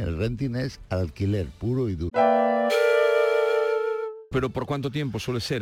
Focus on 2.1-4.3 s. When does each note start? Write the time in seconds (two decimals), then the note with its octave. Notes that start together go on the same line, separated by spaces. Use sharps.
2.14 A#3 B4 D5 E5 G5
2.71 A4 A#4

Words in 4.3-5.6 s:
Pero ¿por cuánto tiempo suele ser?